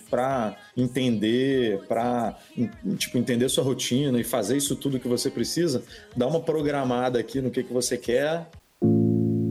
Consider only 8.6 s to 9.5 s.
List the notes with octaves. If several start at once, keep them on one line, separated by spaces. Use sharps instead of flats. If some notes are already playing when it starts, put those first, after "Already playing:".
A2 E3 A3 C#4 F4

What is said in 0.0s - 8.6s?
para entender, para tipo, entender sua rotina e fazer isso tudo que você precisa, dá uma programada aqui no que, que você quer